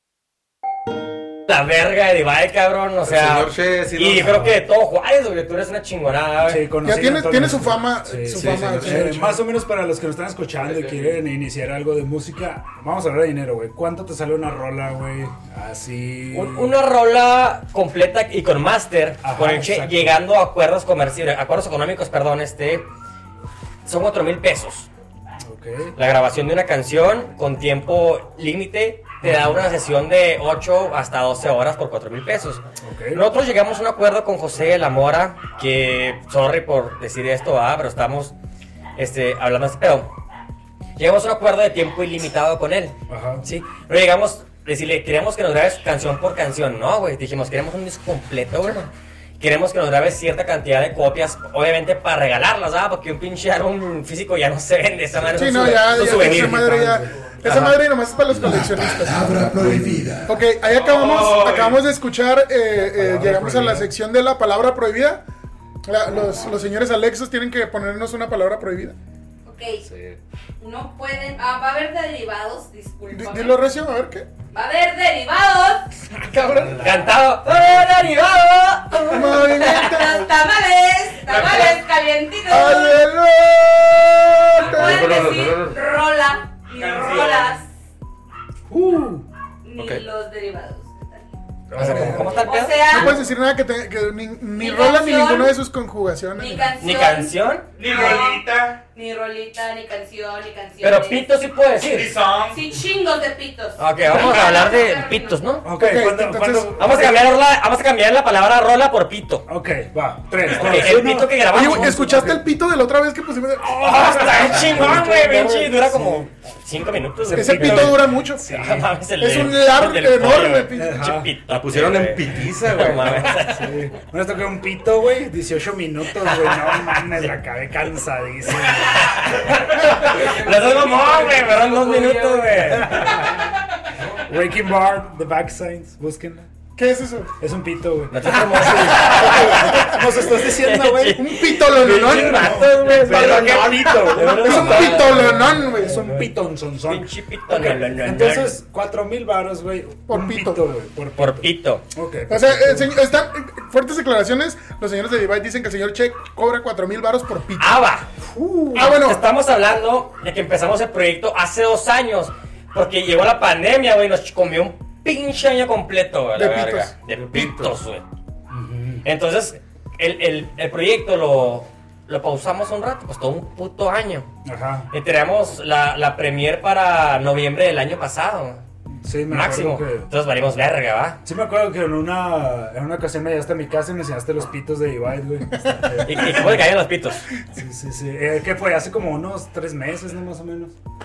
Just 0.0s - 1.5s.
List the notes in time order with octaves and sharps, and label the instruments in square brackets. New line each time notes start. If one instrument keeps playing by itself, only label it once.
[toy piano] G5
[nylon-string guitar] D#4 A#4